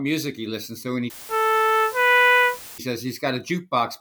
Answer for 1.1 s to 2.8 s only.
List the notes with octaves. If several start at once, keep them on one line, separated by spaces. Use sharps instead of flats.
A4
B4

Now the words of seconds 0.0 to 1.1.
music he listens to. And he